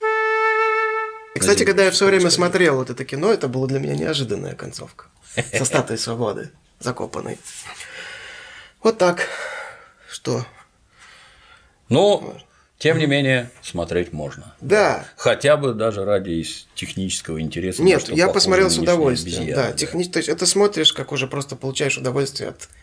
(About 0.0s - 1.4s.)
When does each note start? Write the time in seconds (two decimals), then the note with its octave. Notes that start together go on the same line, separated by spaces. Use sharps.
0.01 A4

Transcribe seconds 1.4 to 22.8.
И, кстати, когда я в всё свое время происходило. смотрел вот это кино, это было для меня неожиданная концовка. Со статуей свободы, закопанной. Вот так. Что? Но, тем не менее, смотреть можно. Да. Хотя бы даже ради технического интереса. Нет, я посмотрел с удовольствием. обезьяны, Да, техни- то есть это смотришь, как уже просто получаешь удовольствие от